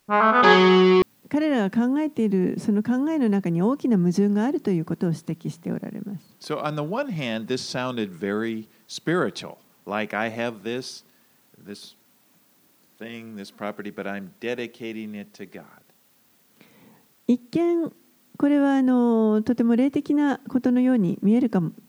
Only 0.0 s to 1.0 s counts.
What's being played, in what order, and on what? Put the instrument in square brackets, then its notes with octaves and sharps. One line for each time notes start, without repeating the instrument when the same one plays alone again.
[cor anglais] G#3
A3
B3
[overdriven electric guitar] F#3 [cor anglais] G#4